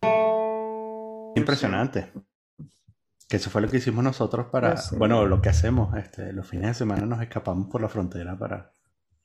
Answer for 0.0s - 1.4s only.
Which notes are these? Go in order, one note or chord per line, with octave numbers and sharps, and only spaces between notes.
A3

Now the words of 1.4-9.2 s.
impresionante. Que eso fue lo que hicimos nosotros para, sí. bueno, lo que hacemos, este, los fines de semana nos escapamos por la frontera para,